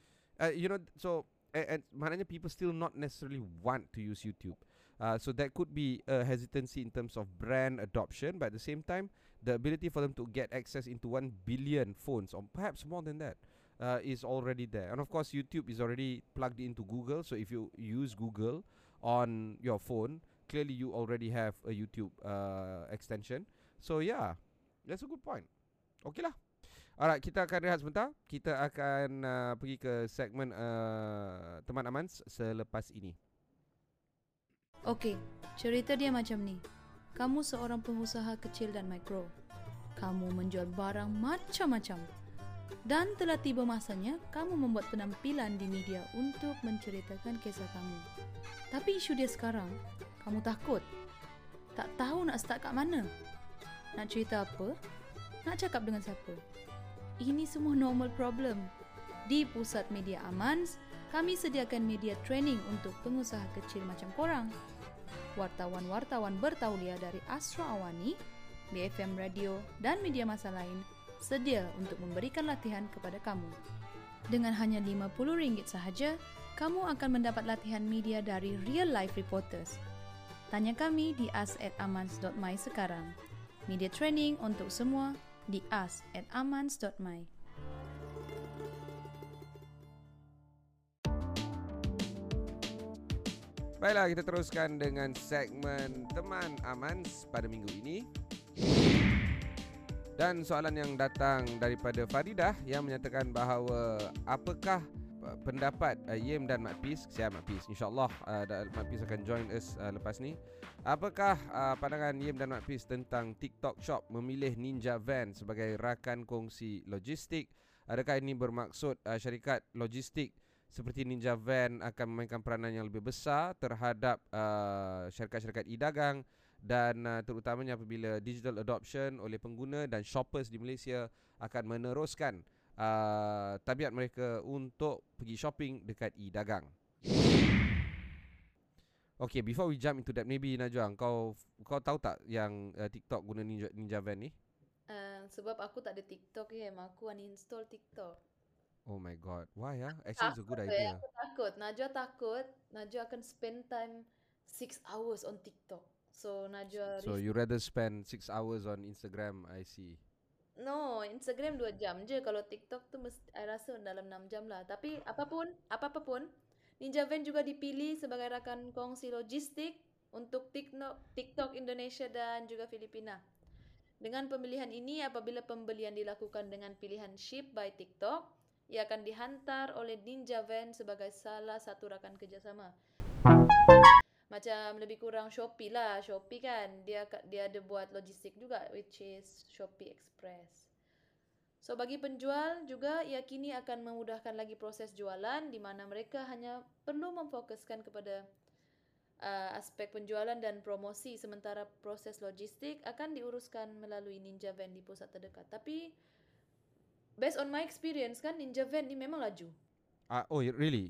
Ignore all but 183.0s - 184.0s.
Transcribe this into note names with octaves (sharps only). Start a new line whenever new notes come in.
B2 E3
G#5
C2 C5 A5
A#5 B5 C#6 G#6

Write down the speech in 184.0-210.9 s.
Macam lebih kurang Shopee lah. Shopee kan, dia dia ada buat logistik juga which is Shopee Express. So bagi penjual juga ia kini akan memudahkan lagi proses jualan di mana mereka hanya perlu memfokuskan kepada uh, aspek penjualan dan promosi sementara proses logistik akan diuruskan melalui Ninja Van di pusat terdekat. Tapi based on my experience kan Ninja Van ni memang laju. Ah, oh y- really?